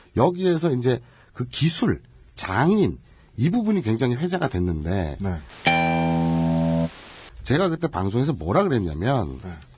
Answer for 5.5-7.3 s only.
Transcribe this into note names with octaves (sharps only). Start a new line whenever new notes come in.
E2 G5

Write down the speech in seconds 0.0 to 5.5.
여기에서 이제 그 기술 장인 이 부분이 굉장히 회자가 됐는데 네.